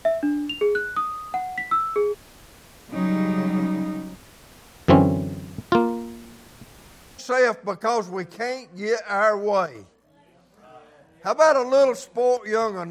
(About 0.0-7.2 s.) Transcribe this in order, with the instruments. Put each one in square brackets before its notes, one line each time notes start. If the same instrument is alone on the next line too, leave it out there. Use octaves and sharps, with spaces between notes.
[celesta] E5
D4
F7
G#4
F#6
D#6
F#5
B6
E6
G#4
[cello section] C#3 F#3 G3 D#4
[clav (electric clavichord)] F#2 D3 E3 C4 C#4
A#3 F4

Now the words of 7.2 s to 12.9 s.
self because we can't get our way. How about a little sport young'un